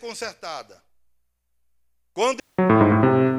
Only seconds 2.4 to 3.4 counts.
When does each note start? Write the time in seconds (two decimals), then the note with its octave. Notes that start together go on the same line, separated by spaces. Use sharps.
2.58 F#3
2.70 A2
2.81 G#2
2.92 A2
3.03 C3